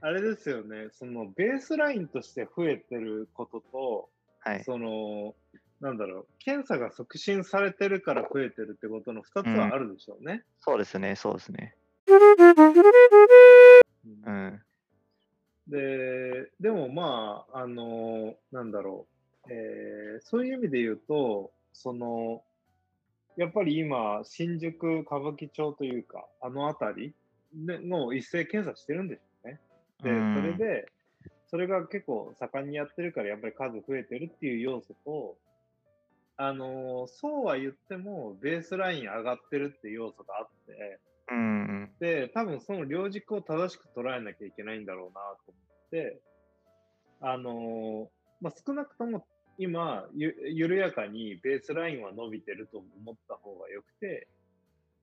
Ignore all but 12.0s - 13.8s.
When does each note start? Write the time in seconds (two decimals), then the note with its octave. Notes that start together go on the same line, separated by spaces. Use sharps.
12.08 G4
12.20 G#4
12.38 F4
12.57 D#4
12.75 F4
12.83 G#4
12.93 B4
13.11 G#4
13.29 B4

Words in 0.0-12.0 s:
あれですよね、そのベースラインとして増えてることと、はい、その、なんだろう、検査が促進されてるから増えてるってことの2つはあるでしょうね。そうですね、そうですね。